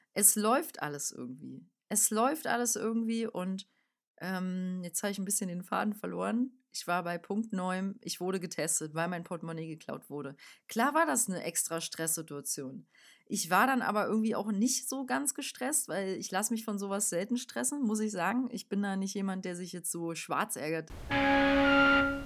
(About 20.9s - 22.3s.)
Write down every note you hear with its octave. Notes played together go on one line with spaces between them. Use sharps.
B2 G#3 C#4 G#5
F6